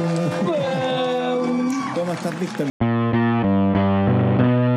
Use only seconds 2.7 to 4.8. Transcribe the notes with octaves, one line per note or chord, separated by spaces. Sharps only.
A#2
A#2
G2
G2
B2
B2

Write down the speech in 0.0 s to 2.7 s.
¿Cómo estás, Víctor?